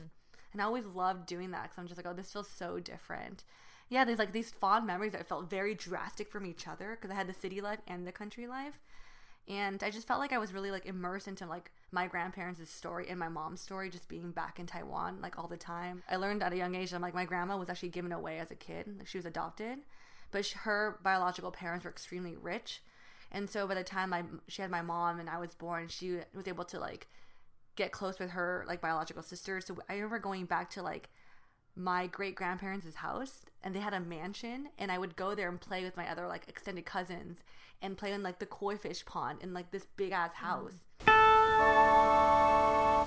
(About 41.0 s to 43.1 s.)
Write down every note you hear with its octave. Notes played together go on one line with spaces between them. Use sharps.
A4 F#6
A3 D4 C#6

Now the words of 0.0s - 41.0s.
Mm-hmm. And I always loved doing that because I'm just like, oh, this feels so different. Yeah, there's like these fond memories that felt very drastic from each other because I had the city life and the country life. And I just felt like I was really like immersed into like my grandparents' story and my mom's story, just being back in Taiwan like all the time. I learned at a young age that like my grandma was actually given away as a kid; like, she was adopted, but sh her biological parents were extremely rich, and so by the time I she had my mom and I was born, she was able to like get close with her like biological sister. So I remember going back to like my great grandparents' house and they had a mansion and I would go there and play with my other like extended cousins and play in like the koi fish pond in like this big ass house.